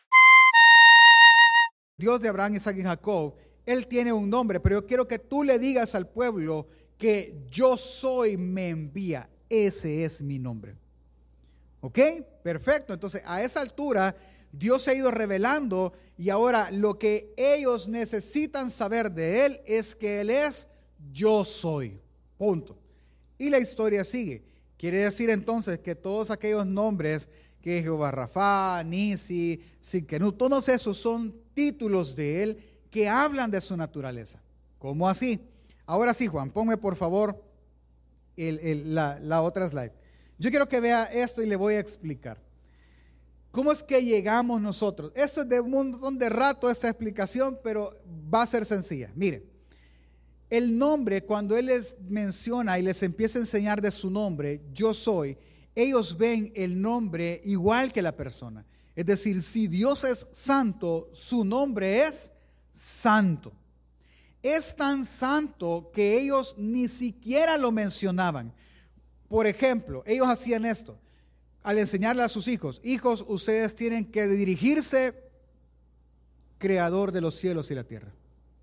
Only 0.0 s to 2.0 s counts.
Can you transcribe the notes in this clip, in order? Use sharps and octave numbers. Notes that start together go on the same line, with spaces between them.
C6
A#5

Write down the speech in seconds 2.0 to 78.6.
Dios de Abraham, Isaac y Jacob, él tiene un nombre, pero yo quiero que tú le digas al pueblo que yo soy, me envía. Ese es mi nombre. ¿Ok? Perfecto. Entonces, a esa altura, Dios se ha ido revelando y ahora lo que ellos necesitan saber de Él es que Él es yo soy. Punto. Y la historia sigue. Quiere decir entonces que todos aquellos nombres que Jehová Rafa, Nisi, Siquenú, todos esos son títulos de Él que hablan de su naturaleza. ¿Cómo así? Ahora sí, Juan, ponme por favor la, la otra slide. Yo quiero que vea esto y le voy a explicar. ¿Cómo es que llegamos nosotros? Esto es de un montón de rato esta explicación, pero va a ser sencilla. Mire, el nombre, cuando Él les menciona y les empieza a enseñar de su nombre, yo soy, ellos ven el nombre igual que la persona. Es decir, si Dios es santo, su nombre es santo. Es tan santo que ellos ni siquiera lo mencionaban. Por ejemplo, ellos hacían esto al enseñarle a sus hijos, hijos, ustedes tienen que dirigirse, creador de los cielos y la tierra.